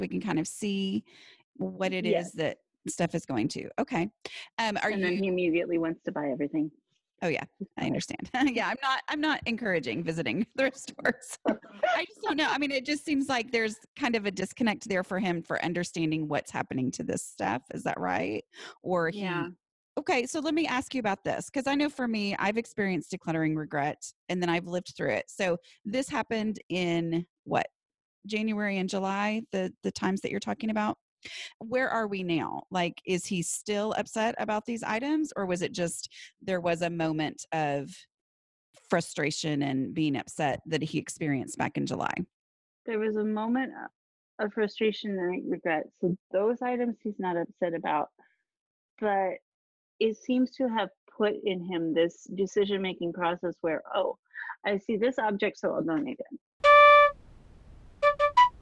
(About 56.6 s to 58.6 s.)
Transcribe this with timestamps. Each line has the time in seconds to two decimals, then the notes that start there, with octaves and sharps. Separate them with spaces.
56.63 D5
58.02 D5
58.19 D5
58.37 B5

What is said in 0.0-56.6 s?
we can kind of see what it is Yes. that stuff is going to? Okay, um, are and you? then he immediately wants to buy everything. Oh yeah, I understand. yeah, I'm not I'm not encouraging visiting thrift stores. I just don't know. I mean, it just seems like there's kind of a disconnect there for him for understanding what's happening to this stuff. Is that right? Or he Yeah. Okay, so let me ask you about this because I know for me, I've experienced decluttering regret and then I've lived through it. So this happened in what January and July, the the times that you're talking about. Where are we now? Like, is he still upset about these items, or was it just there was a moment of frustration and being upset that he experienced back in July? there was a moment of frustration and regret. So those items he's not upset about, but it seems to have put in him this decision making process where, oh, I see this object, so I'll donate it.